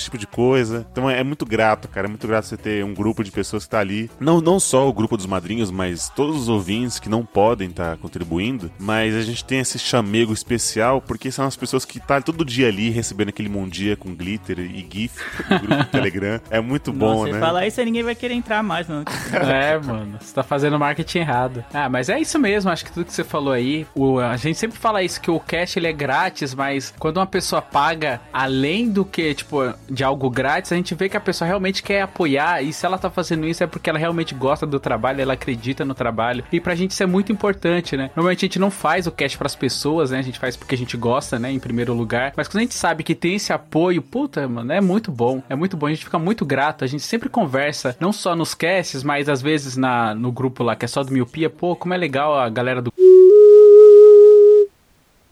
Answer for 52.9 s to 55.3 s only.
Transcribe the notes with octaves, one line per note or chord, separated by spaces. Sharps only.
F#4
G#4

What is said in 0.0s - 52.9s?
Esse tipo de coisa. Então é, é muito grato, cara. É muito grato você ter um grupo de pessoas que tá ali. Não, não só o grupo dos madrinhos, mas todos os ouvintes que não podem estar contribuindo. Mas a gente tem esse chamego especial porque são as pessoas que tá todo dia ali recebendo aquele bom dia com glitter e GIF do grupo do Telegram. É muito bom, Nossa, né? se falar isso aí ninguém vai querer entrar mais, não. É, mano, você tá fazendo marketing errado. Ah, mas é isso mesmo, acho que tudo que você falou aí, o- a gente sempre fala isso, que o cash ele é grátis, mas quando uma pessoa paga além do que, tipo, de algo grátis, a gente vê que a pessoa realmente quer apoiar, e se ela tá fazendo isso é porque ela realmente gosta do trabalho, ela acredita no trabalho, e pra gente isso é muito importante, né? Normalmente a gente não faz o cash pras pessoas, né? A gente faz porque a gente gosta, né, em primeiro lugar, mas quando a gente sabe que tem esse apoio, puta, mano, é muito bom, é muito bom, a gente fica muito grato, a gente sempre conversa, não só nos casts, mas às vezes na, no grupo lá, que é só do Miopia, pô, como é legal a galera do